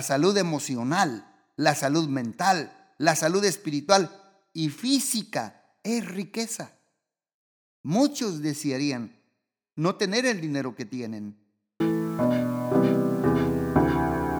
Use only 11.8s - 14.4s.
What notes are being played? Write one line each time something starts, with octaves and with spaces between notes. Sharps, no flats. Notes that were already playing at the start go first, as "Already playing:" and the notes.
Already playing: E3 A3 E4 A4
B2 B3 D4
C3 E3 G3 B3
E2 C3 E3
D2 C3 E3